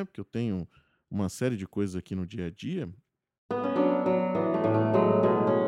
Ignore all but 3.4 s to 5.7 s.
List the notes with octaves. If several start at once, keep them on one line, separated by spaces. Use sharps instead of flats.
B3
C#4
F#3 D4
F#3
E3 B3
A3
A2
A3
F#3 G#3
B2 G#3
C#4